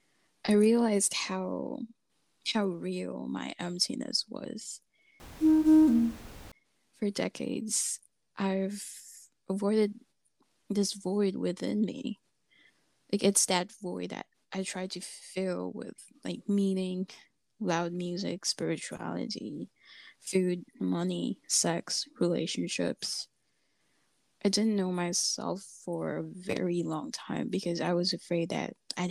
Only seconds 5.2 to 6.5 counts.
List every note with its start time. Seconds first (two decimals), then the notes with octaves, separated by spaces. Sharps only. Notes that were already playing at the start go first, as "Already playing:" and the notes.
5.41 D#4
5.65 D#4
5.88 A#3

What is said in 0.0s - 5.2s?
I realized how how real my emptiness was.